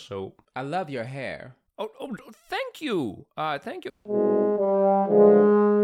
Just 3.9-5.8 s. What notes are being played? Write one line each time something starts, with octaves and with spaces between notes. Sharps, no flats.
C2 B2 G#3
G3
G2 D3 F3 G#3